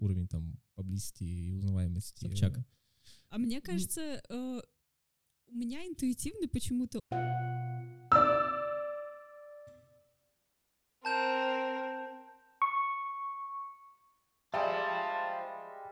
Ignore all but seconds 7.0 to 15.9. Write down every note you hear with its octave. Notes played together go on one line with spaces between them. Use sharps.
B2 F4 F#5
D5 E6
C4 A#4 A5 G6 E7
C#6
G3 G#3 F4 C5 E5 A5